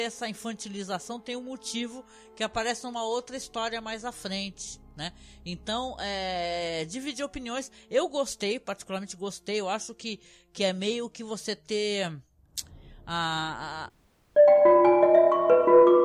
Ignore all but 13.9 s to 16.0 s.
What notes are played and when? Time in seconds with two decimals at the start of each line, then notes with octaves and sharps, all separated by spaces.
14.36 D5
14.48 G5
14.65 F4
14.85 G#5
15.03 D#5
15.15 E5
15.32 C#6
15.50 B4
15.67 F4
15.87 D6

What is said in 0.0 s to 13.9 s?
essa infantilização tem um motivo que aparece numa outra história mais à frente né? Então, é, dividir opiniões. Eu gostei, particularmente gostei. Eu acho que, que é meio que você ter a,